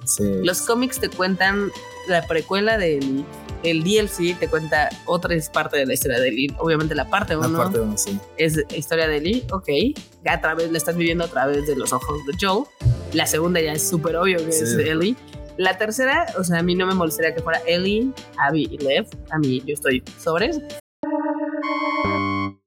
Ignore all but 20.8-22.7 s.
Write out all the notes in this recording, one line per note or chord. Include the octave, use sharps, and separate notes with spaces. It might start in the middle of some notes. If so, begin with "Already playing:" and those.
D4 D#4
C6 C#6
G2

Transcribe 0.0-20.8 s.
Sí. Los cómics te cuentan la precuela de Ellie. El DLC te cuenta otra parte de la historia de Ellie. Obviamente la parte La 1 parte donde sí. es historia de Ellie, ok. A través, la estás viviendo a través de los ojos de Joel. La segunda ya es súper obvio que Sí. es Ellie. La tercera, o sea, a mí no me molestaría que fuera Ellie, Abby y Lev. A mí yo estoy sobre eso.